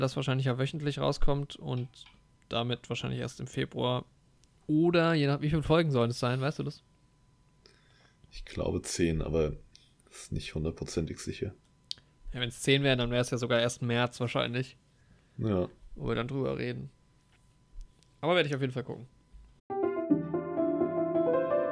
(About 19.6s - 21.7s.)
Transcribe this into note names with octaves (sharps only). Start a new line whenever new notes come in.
G4
F4
E4
E2 D3 G3 D4
F4
E4
F4
E4
E4
B4
C5
D5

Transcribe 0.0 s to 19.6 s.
das wahrscheinlich ja wöchentlich rauskommt und damit wahrscheinlich erst im Februar. Oder je nach wie viele Folgen sollen es sein, weißt du das? Ich glaube 10, aber ist nicht hundertprozentig sicher. Ja, wenn es 10 wären, dann wäre es ja sogar erst März wahrscheinlich, Ja, wo wir dann drüber reden. Aber werde ich auf jeden Fall gucken.